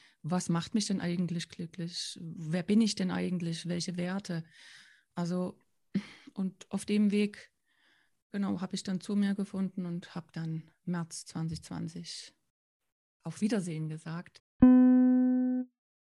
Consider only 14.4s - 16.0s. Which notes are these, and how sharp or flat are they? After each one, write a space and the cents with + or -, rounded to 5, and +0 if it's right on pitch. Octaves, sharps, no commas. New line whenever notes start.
B3 +40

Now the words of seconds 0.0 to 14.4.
was macht mich denn eigentlich glücklich? Wer bin ich denn eigentlich? Welche Werte? Also, und auf dem Weg, genau, habe ich dann zu mir gefunden und habe dann März 2020 auf Wiedersehen gesagt.